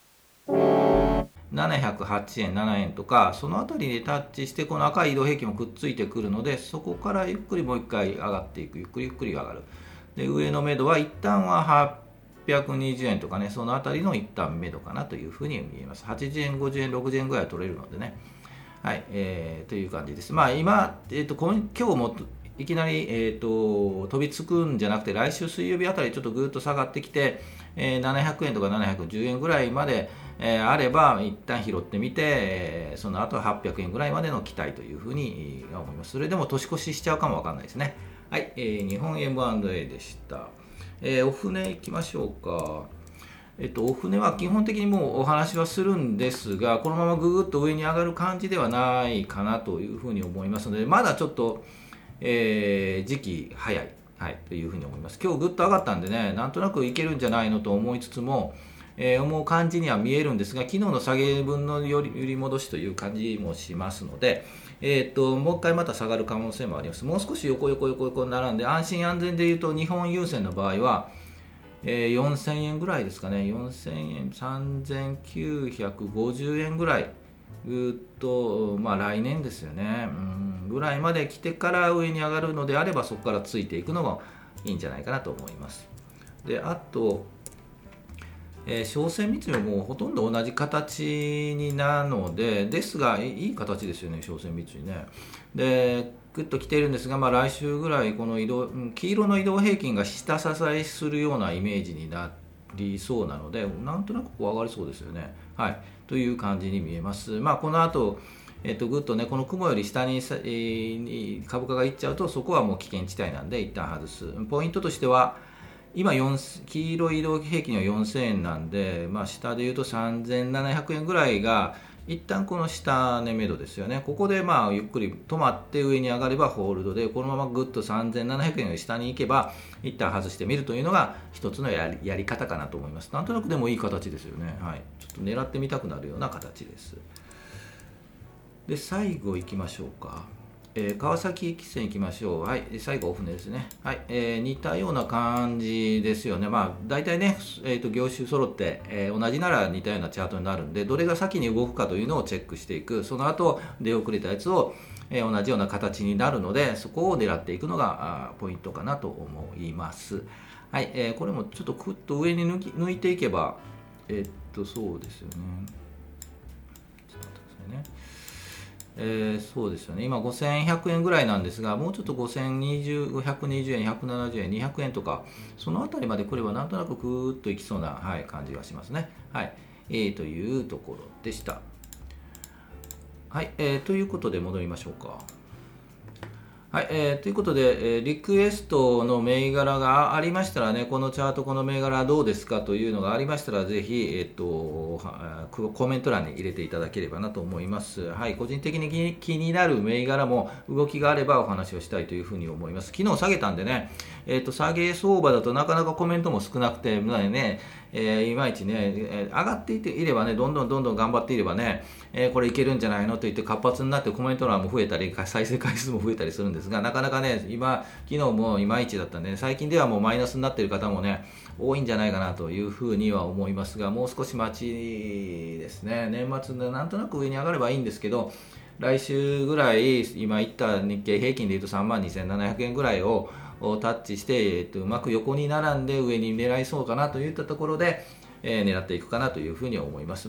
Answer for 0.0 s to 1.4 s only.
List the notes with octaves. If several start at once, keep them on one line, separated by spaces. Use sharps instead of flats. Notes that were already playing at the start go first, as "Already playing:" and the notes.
G#2 D3 F#3 A3 C#4 G4
F1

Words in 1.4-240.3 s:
708円、7円とか、そのあたりでタッチして、この赤い移動平均もくっついてくるので、そこからゆっくりもう一回上がっていく、ゆっくりゆっくり上がる。で、上の目処は一旦は 820円とかね、そのあたりの一旦目処かなというふうに見えます。80円、50円、60円ぐらい取れるのでね。はい、えー、という感じです。まあ今、えっ、ー、と今日もいきなり、えーと、飛びつくんじゃなくて、来週水曜日あたりちょっとぐっと下がってきて、えー、700円とか710円ぐらいまで、えー、あれば、一旦拾ってみて、えー、その後800円ぐらいまでの期待というふうに思います。それでも年越ししちゃうかもわかんないですね。はい、えー、日本 M&A でした。えー、お船行きましょうか。えっと、お船は基本的にもうお話はするんですが、このままぐぐっと上に上がる感じではないかなというふうに思いますので、まだちょっと、えー、時期早い、はい、というふうに思います。今日ぐっと上がったんでね、なんとなくいけるんじゃないのと思いつつも、えー、思う感じには見えるんですが、昨日の下げ分のより売り戻しという感じもしますので、えー、っと、もう一回また下がる可能性もあります。もう少し横横横横に並んで、安心安全で言うと日本郵船の場合は、えー、4000円ぐらいですかね、4000円、3950円ぐらい、ぐっと、まあ来年ですよね、うん、ぐらいまで来てから上に上がるのであれば、そこからついていくのもいいんじゃないかなと思います。で、あと、えー、商船三井はもうほとんど同じ形になので、ですが、いい形ですよね、商船三井ね。で、ぐっと来ているんですが、まあ、来週ぐらい、この移動、黄色の移動平均が下支えするようなイメージになりそうなので、なんとなくこう上がりそうですよね。はい。という感じに見えます。まあ、この後、えっと、ぐっとね、この雲より下に、株価がいっちゃうと、そこはもう危険地帯なんで、一旦外す。ポイントとしては、今4、黄色い移動平均は4000円なんで、まあ、下で言うと3700円ぐらいが、一旦この下値目処ですよね。ここでまあゆっくり止まって上に上がればホールドで、このままぐっと3700円より下に行けば、一旦外してみるというのが一つのやりやり方かなと思います。なんとなくでもいい形ですよね。はい。ちょっと狙ってみたくなるような形です。で、最後行きましょうか。えー、川崎汽船行きましょう。はい。最後、お船ですね。はい。えー、似たような感じですよね。まあ、大体ね、え、ー、と、業種揃って、えー、同じなら似たようなチャートになるんで、どれが先に動くかというのをチェックしていく。その後、出遅れたやつを、え、同じような形になるので、そこを狙っていくのが、ポイントかなと思います。はい。えー、これもちょっとクッと上に抜き抜いていけば、えっと、そうですよね。ちょっと待ってくださいね。えー、そうですよね。今5100円ぐらいなんですがもうちょっと5020 520円170円200円とか その辺りまで来ればなんとなくぐーっといきそうな、はい、感じがしますね。はい、えー、というところでした。はい、えー、ということで戻りましょうか。はい、えー、ということで、えー、リクエストの銘柄がありましたらね、このチャート、この銘柄どうですかというのがありましたら、ぜひ、えっ、ー、と、コメント欄に入れていただければなと思います。はい、個人的に気になる銘柄も動きがあればお話をしたいというふうに思います。昨日下げたんでね、えっ、ー、と、下げ相場だとなかなかコメントも少なくて、ね、えー、いまいちね、えー、上がっていていればね、どんどんどんどん頑張っていればね、えー、これいけるんじゃないのと言って活発になってコメント欄も増えたり、再生回数も増えたりするんですが、なかなかね、今、昨日もいまいちだったんで、ね、最近ではもうマイナスになっている方もね、多いんじゃないかなというふうには思いますが、もう少し待ちですね、年末でなんとなく上に上がればいいんですけど、来週ぐらい、今言った日経平均でいうと3万2700円ぐらいを タッチして、えっと、うまく横に並んで上に狙いそうかなといったところで、えー、狙っていくかなというふうに思います。